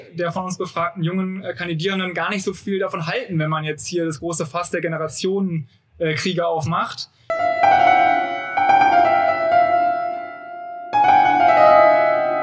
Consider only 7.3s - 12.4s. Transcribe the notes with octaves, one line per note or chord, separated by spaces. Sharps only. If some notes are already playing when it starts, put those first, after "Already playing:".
Already playing: E5
F5
G5
F#5
F5
F#5
G5
G5
G5
F5
E5
E5
F5
G#5
F#5
G5
F#5
F5
E5
D#5
E5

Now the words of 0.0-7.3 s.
der von uns befragten jungen äh, Kandidierenden gar nicht so viel davon halten, wenn man jetzt hier das große Fass der Generationenkriege äh, aufmacht.